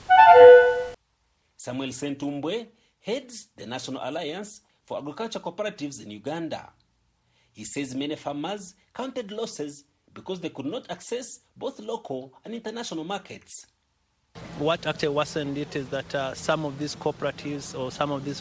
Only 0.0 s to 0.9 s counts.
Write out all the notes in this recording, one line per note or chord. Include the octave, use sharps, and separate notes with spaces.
F#5
A5
F5
B4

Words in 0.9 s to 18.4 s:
Samuel Sentumbwe heads the National Alliance for Agriculture Cooperatives in Uganda. He says many farmers counted losses because they could not access both local and international markets. What actually worsened it is that uh, some of these cooperatives or some of these